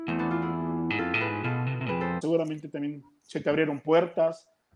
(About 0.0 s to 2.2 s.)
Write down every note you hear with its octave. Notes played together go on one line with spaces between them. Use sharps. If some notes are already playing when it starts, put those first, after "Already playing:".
Already playing: E4
E2 A3 C4
B3 D4
D4 F4
E4 G#4
G#2
F2 F4 A4
A2
G#4 B4
G#2
B2 F4 A4
C3
B2
C3
F2 G#4 B4
A4 C5